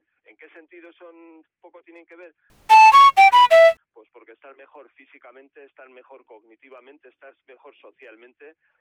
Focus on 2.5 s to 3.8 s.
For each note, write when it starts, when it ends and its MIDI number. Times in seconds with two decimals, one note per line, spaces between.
2.70 2.91 81
2.93 3.08 85
3.17 3.28 79
3.32 3.45 83
3.51 3.67 76